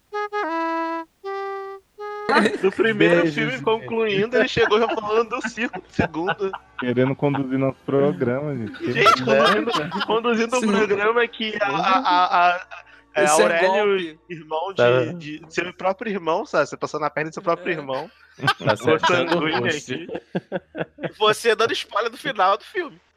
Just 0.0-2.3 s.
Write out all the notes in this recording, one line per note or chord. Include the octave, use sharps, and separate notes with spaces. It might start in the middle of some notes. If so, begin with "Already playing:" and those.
G#4
G#4
D#4
E4
G4
G#4